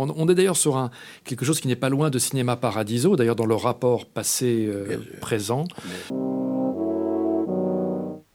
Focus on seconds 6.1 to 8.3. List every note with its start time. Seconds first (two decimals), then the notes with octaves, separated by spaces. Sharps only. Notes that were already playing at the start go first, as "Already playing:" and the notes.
Already playing: C3 D#3 G3 C4
6.72 F#2 F#3 A3 E4
7.43 G2 D#3 F#3 B3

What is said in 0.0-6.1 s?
On, on est d'ailleurs sur un, quelque chose qui n'est pas loin de Cinéma Paradiso, d'ailleurs dans le rapport passé-présent.